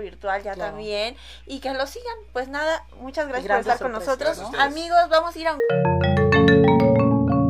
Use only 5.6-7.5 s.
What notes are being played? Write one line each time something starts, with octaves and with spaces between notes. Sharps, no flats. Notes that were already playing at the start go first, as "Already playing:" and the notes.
Already playing: A#4
C#3 F3
F2
C#3 G3
A2 A4
F3 A3 C#4 A4
C#3 A4
G3 A#3
A#2 C#5
A3 C#4
E2
C#3 F3 C#4